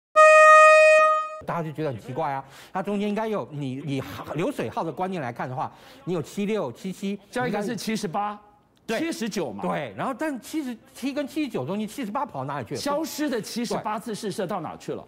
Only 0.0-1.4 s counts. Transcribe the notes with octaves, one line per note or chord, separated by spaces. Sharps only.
D#5